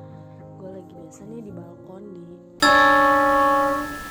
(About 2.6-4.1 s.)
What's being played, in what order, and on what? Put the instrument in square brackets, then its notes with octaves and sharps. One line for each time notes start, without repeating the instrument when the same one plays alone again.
[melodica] C#4 [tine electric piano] D4 [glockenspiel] E6 G#6 A6